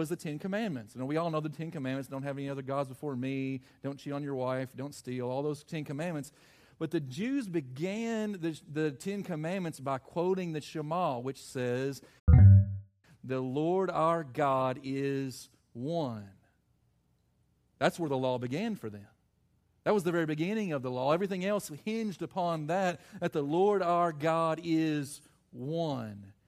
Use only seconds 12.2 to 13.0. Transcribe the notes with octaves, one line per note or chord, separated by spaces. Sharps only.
E2
B2
G2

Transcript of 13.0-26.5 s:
the Lord our God is one. That's where the law began for them. That was the very beginning of the law. Everything else hinged upon that, that the Lord our God is one.